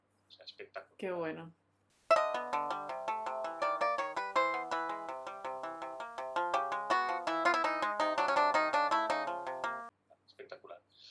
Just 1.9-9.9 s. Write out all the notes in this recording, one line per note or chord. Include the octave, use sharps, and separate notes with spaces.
E5
D3 D#5
B3
D3
G3
C3
A3
C3
E3
D#3 D5
A#3 D5
D#3 C#5
G3 B4
E3 C5
B3
E3 B4
G#3
C3
G3
C3
E3
C3
A#3
C3
F3
C#3 G4
G#3
B3 F#4
F3
E3 E4
B3 F4
E4
E3 D#4
G#3
C3 D#4
F#3 D4
C#4
C3 D4
D#3 D#4
C#3 D4
A3 E4
C#3 D#4
F3
C3
A#3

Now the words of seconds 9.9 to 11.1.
Espectacular.